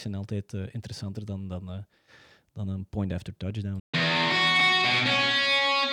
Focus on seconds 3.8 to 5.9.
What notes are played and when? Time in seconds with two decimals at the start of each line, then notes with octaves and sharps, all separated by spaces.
3.94 E2
4.30 F#4
4.60 F#4
4.84 B2
5.06 C#4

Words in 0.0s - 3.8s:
zijn altijd interessanter dan, dan, dan een point after touchdown